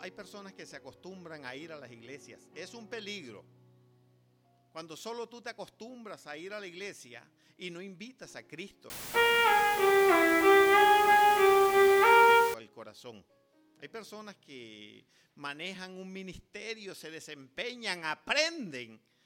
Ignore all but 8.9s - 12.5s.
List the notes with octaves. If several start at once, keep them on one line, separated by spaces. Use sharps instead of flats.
A#4
G#4
G4
E4
G4
G#4
G#4
G4
G4
A#4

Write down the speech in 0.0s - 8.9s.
Hay personas que se acostumbran a ir a las iglesias. Es un peligro. Cuando solo tú te acostumbras a ir a la iglesia y no invitas a Cristo